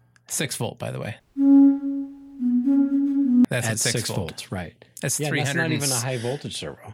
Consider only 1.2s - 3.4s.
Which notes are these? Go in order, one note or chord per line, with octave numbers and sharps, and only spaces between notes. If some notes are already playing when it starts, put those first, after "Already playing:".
C#4
B3
C#4
C#4
C#4
B3